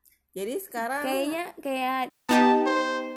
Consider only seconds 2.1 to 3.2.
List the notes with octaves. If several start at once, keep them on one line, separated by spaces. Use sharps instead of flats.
B3 D#4 G4 A5
C5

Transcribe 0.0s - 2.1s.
jadi sekarang kayaknya kayak